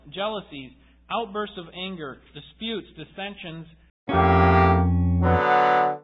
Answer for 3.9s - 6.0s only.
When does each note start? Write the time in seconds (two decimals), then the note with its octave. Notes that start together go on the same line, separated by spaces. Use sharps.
4.09 F2 A2 A#3 C#4 G4
5.21 D3 F#3 B3